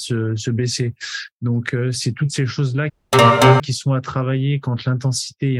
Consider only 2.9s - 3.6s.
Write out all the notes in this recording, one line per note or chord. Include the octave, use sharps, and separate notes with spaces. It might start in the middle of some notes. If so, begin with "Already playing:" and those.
C3
A#2
C3